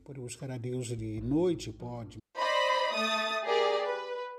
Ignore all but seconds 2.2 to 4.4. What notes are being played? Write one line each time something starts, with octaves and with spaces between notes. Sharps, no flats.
C5 D5 D#5 B5
A3 D#6 A6
G4 G#4 A#4 D5
B4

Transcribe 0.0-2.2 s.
Pode buscar a Deus de noite? Pode.